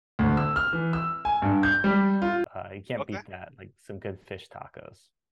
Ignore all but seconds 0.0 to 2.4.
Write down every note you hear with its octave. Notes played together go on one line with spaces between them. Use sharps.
D2
E6
F6
E3
E6
G#5
G2
G6
G3
F4